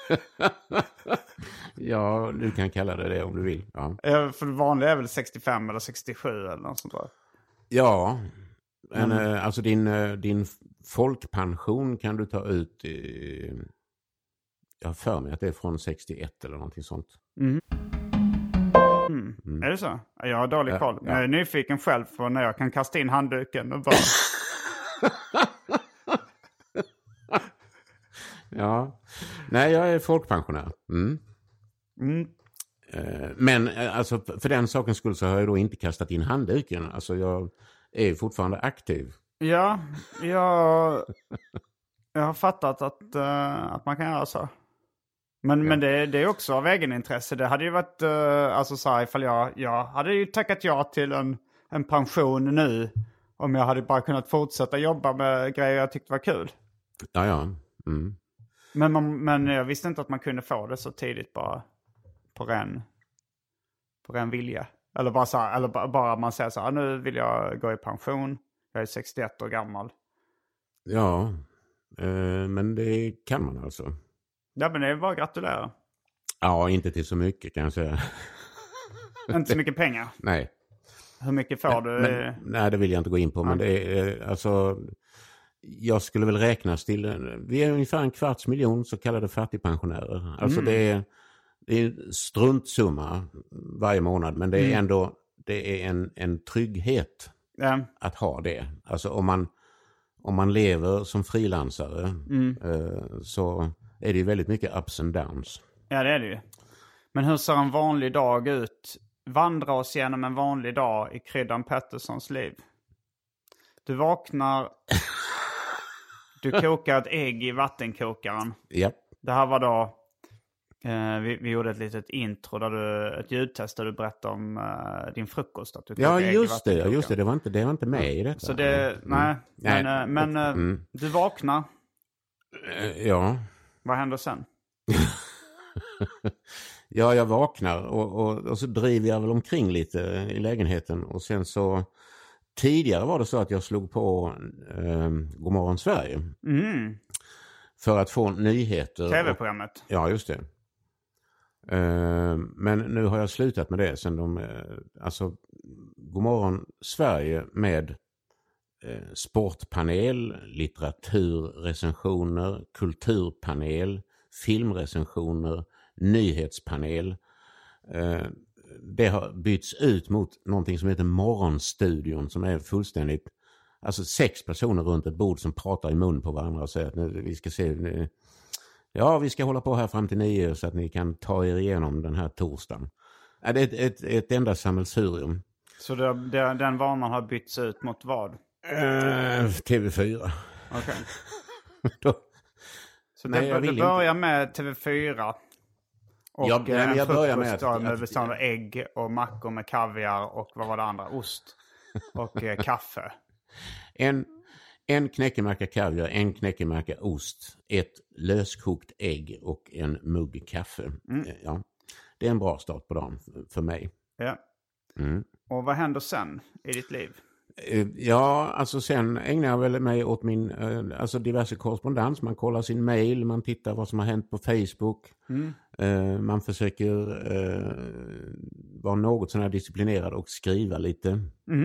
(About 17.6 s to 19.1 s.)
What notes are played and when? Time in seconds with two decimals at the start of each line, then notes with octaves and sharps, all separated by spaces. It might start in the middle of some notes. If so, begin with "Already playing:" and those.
17.72 G#3
17.93 G#3
18.13 G#3
18.33 G3
18.54 F#3
18.74 F3 C5